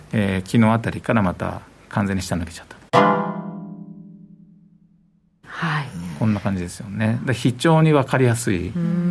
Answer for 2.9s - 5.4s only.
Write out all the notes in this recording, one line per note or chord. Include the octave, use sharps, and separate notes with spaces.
E3 F3 G3 G#3 D4 F4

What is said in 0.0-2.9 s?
えー、昨日あたりからまた完全に下抜けちゃった。